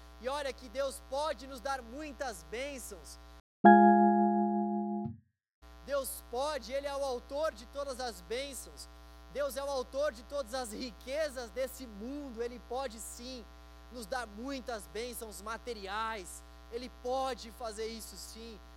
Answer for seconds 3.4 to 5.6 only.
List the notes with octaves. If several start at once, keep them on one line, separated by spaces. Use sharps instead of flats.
G#3 F4 F5 G#5 G#6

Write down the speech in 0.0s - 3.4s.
E olha que Deus pode nos dar muitas bênçãos.